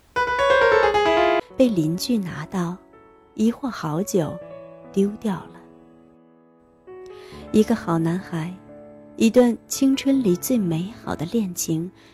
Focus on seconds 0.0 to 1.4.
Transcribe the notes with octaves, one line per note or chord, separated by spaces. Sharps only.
B4
B4
C#5
C5
A#4
A4
G#4
G#4
E4
F4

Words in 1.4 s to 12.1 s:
被邻居拿到，疑惑好久，丢掉了。一个好男孩，一段青春里最美好的恋情，